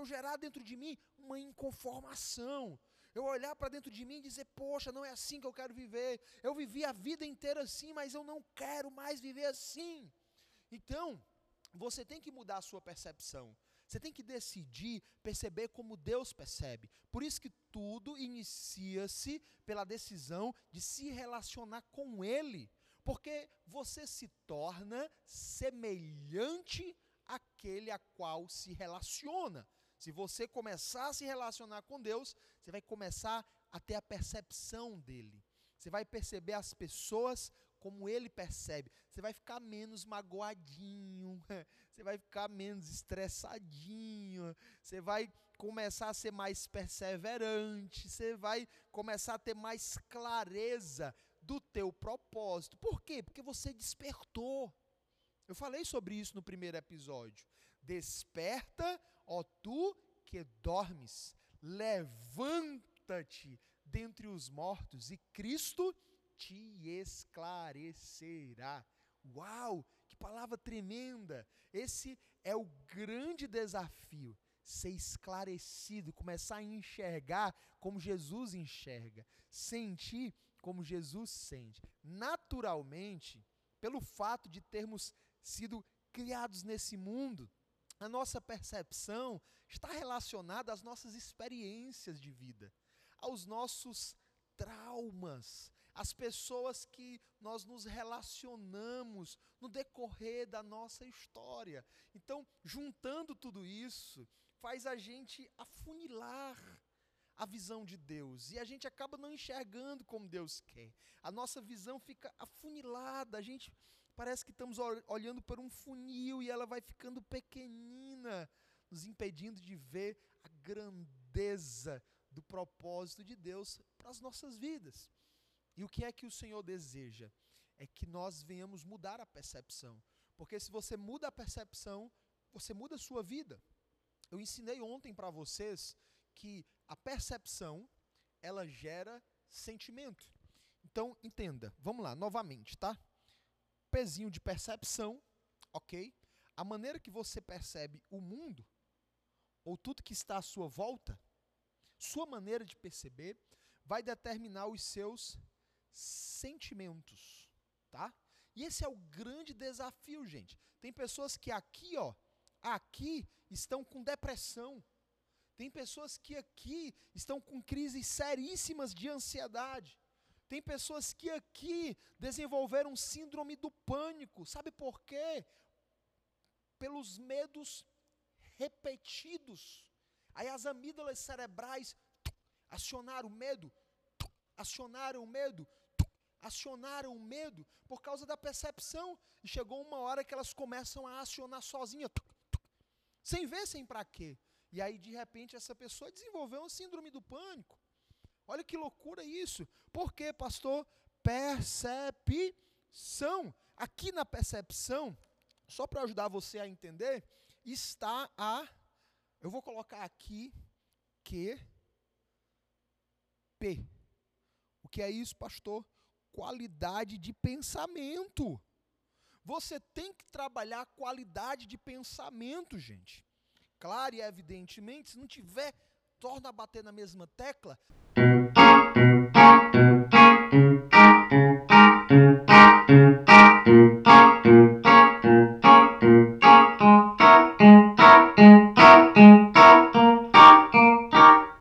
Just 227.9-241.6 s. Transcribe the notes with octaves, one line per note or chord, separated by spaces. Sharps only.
B2
A#3 C#4 G#4 C#5
B2
A#3 C#4 G#4 C#5
B2
A#3 C#4 G#4 C#5
C#3
G#3 D#4 G4 A#4
C#3
G#3 D#4 G4 A#4
C#3
G#3 D#4 G4 A#4
C#3
G#3 D#4 G4 A#4
A#2
A#3 C#4 G#4 C#5
A#2
A#3 C#4 G#4 C#5
A#2
A#3 C#4 G#4 C#5
A#2
A#3 C#4 G#4 C#5
G#3
B3 E4 A#4 C#5
G#3
B3 E4 A#4 C#5
G#3
B3 E4 A#4 C#5
G#3
B3 E4 A#4 C#5
A#3
D#4 G4 A#4 C#5
A#3
D#4 G4 A#4 C#5